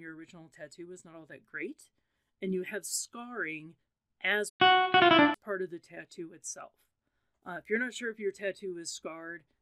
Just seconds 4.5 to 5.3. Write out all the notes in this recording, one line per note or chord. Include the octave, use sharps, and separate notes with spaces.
F#4
F#4
F4
E4
D4